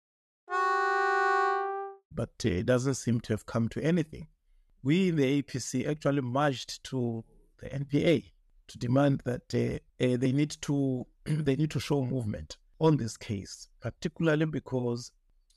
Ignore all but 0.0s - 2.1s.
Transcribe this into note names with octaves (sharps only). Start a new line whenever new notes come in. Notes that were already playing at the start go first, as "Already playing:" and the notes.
F#4 G4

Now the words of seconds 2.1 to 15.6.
but it doesn't seem to have come to anything we in the APC actually marched to the NPA to demand that uh, uh, they need to they need to show movement on this case, particularly because uh,